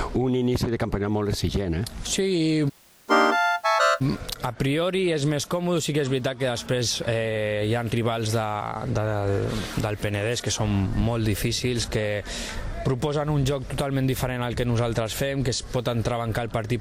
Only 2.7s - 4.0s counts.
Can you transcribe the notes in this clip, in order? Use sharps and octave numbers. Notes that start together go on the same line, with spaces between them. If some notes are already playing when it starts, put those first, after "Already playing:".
A#3 D4 D#4 G4 A#4 C6
F5 A5
E5 G#5 A5 C#6
C5 D5 E5 D#6 F6 F#6